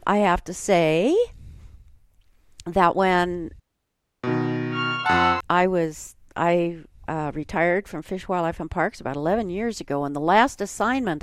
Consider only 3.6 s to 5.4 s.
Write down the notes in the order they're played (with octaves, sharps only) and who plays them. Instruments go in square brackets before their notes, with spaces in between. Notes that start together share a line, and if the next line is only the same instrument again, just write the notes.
[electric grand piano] B2 D#3
[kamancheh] C#6 F6
[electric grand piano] F2 A5 [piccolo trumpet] F#5 [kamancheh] C6 E6